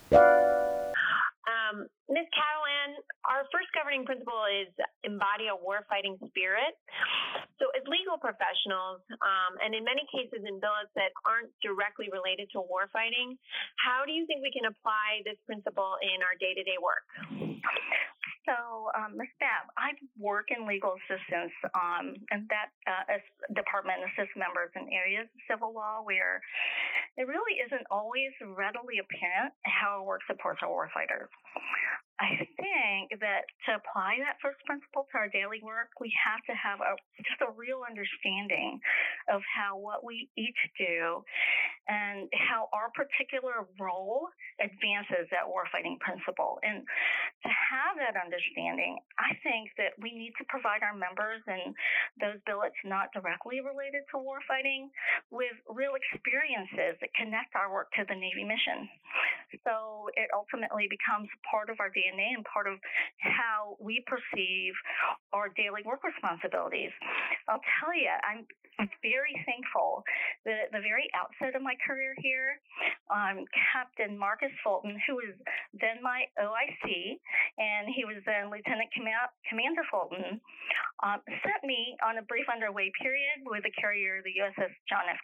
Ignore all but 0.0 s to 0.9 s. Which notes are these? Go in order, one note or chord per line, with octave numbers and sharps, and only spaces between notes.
B4 D5 F5 F#5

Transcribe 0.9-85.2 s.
Um, Ms. Catalan, our first governing principle is embody a warfighting spirit. So, as legal professionals, um, and in many cases in billets that aren't directly related to warfighting, how do you think we can apply this principle in our day to day work? So, um, Ms. Babb, I work in legal assistance, um, and that uh, department assists members in areas of civil law where it really isn't always readily apparent how our work supports our warfighters. I think that to apply that first principle to our daily work, we have to have a, just a real understanding of how what we each do and how our particular role advances that warfighting principle. And to have that understanding, I think that we need to provide our members and those billets not directly related to warfighting with real experiences that connect our work to the Navy mission. So it ultimately becomes part of our DNA and part of how we perceive our daily work responsibilities. I'll tell you, I'm very thankful that at the very outset of my career here, um, Captain Marcus Fulton, who was then my OIC, and he was then Lieutenant Command- Commander Fulton, um, sent me on a brief underway period with the carrier, the USS John F.